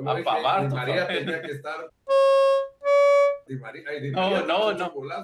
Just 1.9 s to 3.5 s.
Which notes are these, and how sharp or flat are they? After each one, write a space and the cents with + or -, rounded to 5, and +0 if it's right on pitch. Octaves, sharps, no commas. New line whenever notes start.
C#5 -30
C#5 +40